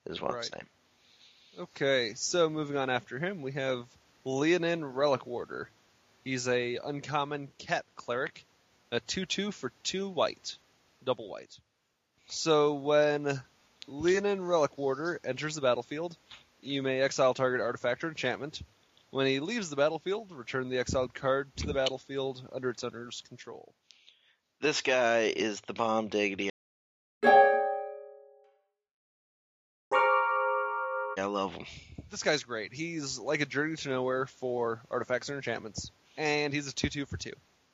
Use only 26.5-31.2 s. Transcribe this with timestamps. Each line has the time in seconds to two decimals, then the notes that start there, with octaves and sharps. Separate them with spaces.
27.23 G#4 C#5 D5 G5
29.91 G#4 C5 A#5 C#6 D6 F6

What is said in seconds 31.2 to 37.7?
I love him. This guy's great. He's like a journey to nowhere for artifacts and enchantments, and he's a two-two for two.